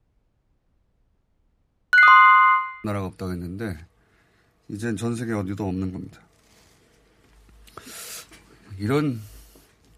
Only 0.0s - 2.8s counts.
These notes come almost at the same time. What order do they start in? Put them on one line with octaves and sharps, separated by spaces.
F#6 C7 D#6 C6